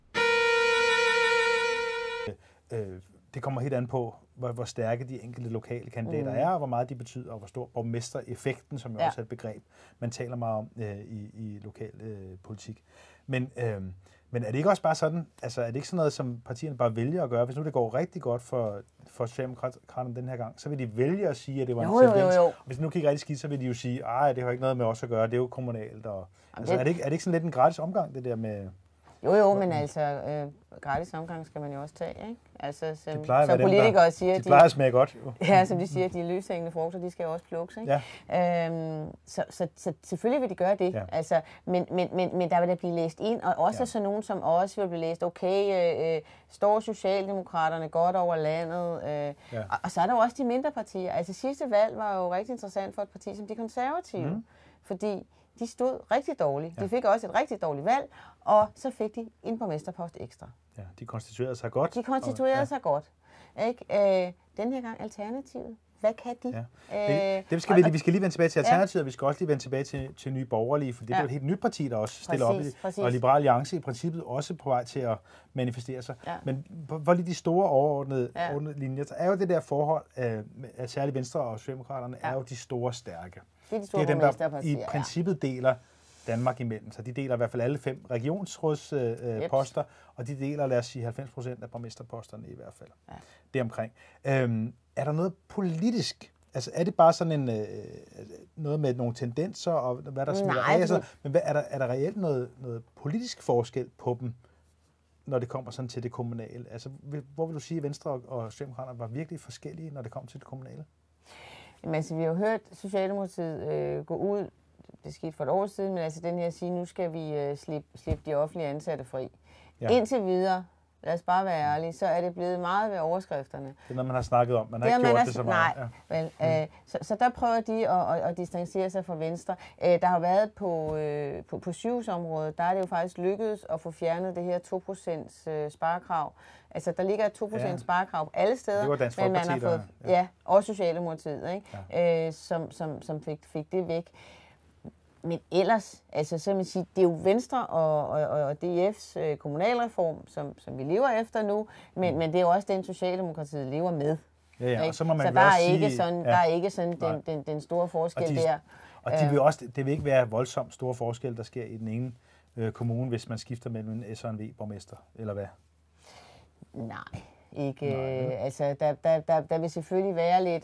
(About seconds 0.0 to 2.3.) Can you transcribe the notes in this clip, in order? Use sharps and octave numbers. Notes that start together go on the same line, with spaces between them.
A#4 B4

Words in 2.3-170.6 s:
Øh, øh, det kommer helt an på, hvor, hvor stærke de enkelte lokale kandidater Mm. er, og hvor meget de betyder, og hvor stor borgmestereffekten, som jo Ja. også er et begreb, man taler meget om øh, i, i lokal øh, politik. Men, øh, men er det ikke også bare sådan, altså er det ikke sådan noget, som partierne bare vælger at gøre? Hvis nu det går rigtig godt for, for Socialdemokraterne den her gang, så vil de vælge at sige, at det var en Jo, jo, jo, tendens. jo. Og Hvis det nu gik rigtig skidt, så vil de jo sige, at det har ikke noget med os at gøre, det er jo kommunalt. Og, altså, det- er, det ikke, er det ikke sådan lidt en gratis omgang, det der med... Jo, jo, men altså, øh, gratis omgang skal man jo også tage, ikke? Altså, som, Det plejer som være dem, politikere der, siger, de plejer at smage godt. Jo. ja, som de siger, de løshængende frugter, de skal jo også plukkes, ikke? Ja. Øhm, så, så, så, selvfølgelig vil de gøre det, Ja. altså, men, men, men, men der vil der blive læst ind, og også Ja. sådan nogen som også vil blive læst, okay, øh, øh, står Socialdemokraterne godt over landet, øh, Ja. og, og så er der jo også de mindre partier. Altså sidste valg var jo rigtig interessant for et parti som de konservative, mm. fordi de stod rigtig dårligt. Ja. De fik også et rigtig dårligt valg, og så fik de en borgmesterpost ekstra. Ja, de konstituerede sig godt. De konstituerede og, ja. sig godt. Ikke? Øh, den her gang Alternativet. Hvad kan de? Ja. Øh, Det skal og- vi, lige- vi skal lige vende tilbage til Ja. Alternativet, og vi skal også lige vende tilbage til, til Nye Borgerlige, for det er Ja. jo et helt nyt parti, der også stiller op, Præcis, i, præcis. og Liberal Alliance i princippet også på vej til at manifestere sig. Ja. Men for lige de store overordnede, Ja. linjer, så er jo det der forhold, øh, at særligt Venstre og Socialdemokraterne Ja. er jo de store stærke. Det er de store Det er dem, der i princippet deler Danmark imellem. Så de deler i hvert fald alle fem regionsrådsposter, øh, poster, og de deler, lad os sige, 90 procent af borgmesterposterne i hvert fald. Ja. Deromkring. Øhm, er der noget politisk Altså er det bare sådan en øh, noget med nogle tendenser og hvad der smitter af? og noget? Men hvad, er, der, er der reelt noget, noget politisk forskel på dem, når det kommer sådan til det kommunale? Altså, hvor vil du sige, at Venstre og Socialdemokraterne var virkelig forskellige, når det kom til det kommunale? Jamen, altså, vi har jo hørt Socialdemokratiet øh, gå ud, det skete for et år siden, men altså den her sige, nu skal vi øh, slippe, slippe de offentlige ansatte fri. Ja. Indtil videre, lad os bare være ærlige, så er det blevet meget ved overskrifterne. Det er noget, man har snakket om. Man har det ikke gjort det så meget. Nej, ja. vel, mm. øh, så, så der prøver de at, at, at distancere sig fra Venstre. Øh, der har været på, øh, på, på sygehusområdet, der er det jo faktisk lykkedes at få fjernet det her 2% øh, sparekrav. Altså, der ligger et 2% ja. sparekrav alle steder. Det var Dansk men man har fået, ja. ja, og Socialdemokratiet, ikke? Ja. Øh, som, som, som fik, fik det væk men ellers, altså så man sige, det er jo Venstre og, og, og DF's øh, kommunalreform, som, som vi lever efter nu, men, men det er jo også den, Socialdemokratiet lever med. Ja, ja, og så må man så der er, sige, ikke sådan, ja, der er ikke sådan den, den, den store forskel og de, der. Og de vil også, det vil ikke være voldsomt store forskel, der sker i den ene øh, kommune, hvis man skifter mellem en S og en V-borgmester, eller hvad? Nej, ikke. Nej, øh, altså, der, der, der, der vil selvfølgelig være lidt...